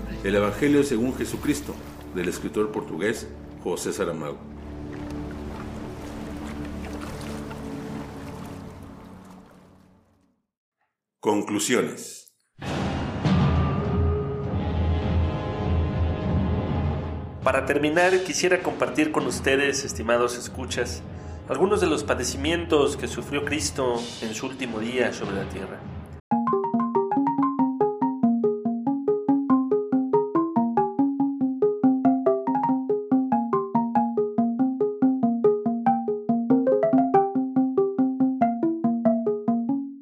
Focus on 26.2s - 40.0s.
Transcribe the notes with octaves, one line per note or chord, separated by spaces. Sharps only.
A#3 G#5
C6
G4
A#5
A#3
C6
G4 A#5
G#5
C#4
A#5
C#4 C6
C4 A#5
G#4 G#5
C4 A#5
A#3
G#4
A#3
C#4
G#4
C#4
C4 C6
G#4
C4
G#4 A#5
E4 C6
A#3 A#5
G4 G#5
C#4
C#4
C4
G#4
C4
C4 F5
G4 E5
C4 A#5
G#5
A#5
C4
G#4
C4
A#3 G#5
G4 C6
A#3 A#5
A#3 G#5
G#4
A#3
C4
G#4
C4
A#3
G#4
A#3
A#3 G5
G#4
A#3
C4 A#4
C5
G#4
E5
C4
F5
G4 G5
C4
C4
G4
C4
C4
A#3 F5
E4
A#3
A#3 E5
G#4
A#3
C#4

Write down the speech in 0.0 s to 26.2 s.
el Evangelio según Jesucristo, del escritor portugués José Saramago. Conclusiones. Para terminar, quisiera compartir con ustedes, estimados escuchas, algunos de los padecimientos que sufrió Cristo en su último día sobre la tierra.